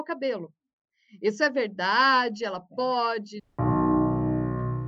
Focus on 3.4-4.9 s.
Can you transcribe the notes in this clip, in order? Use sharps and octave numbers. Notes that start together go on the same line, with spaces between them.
B1 D#3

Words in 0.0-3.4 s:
cabelo. Isso é verdade? Ela pode?